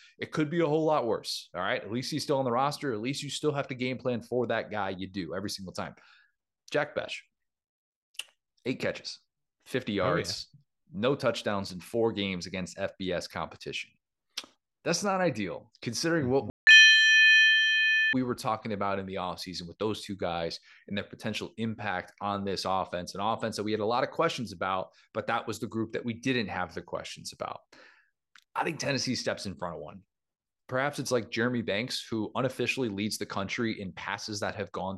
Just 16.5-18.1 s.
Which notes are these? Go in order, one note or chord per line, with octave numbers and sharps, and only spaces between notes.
A6 D#7 G7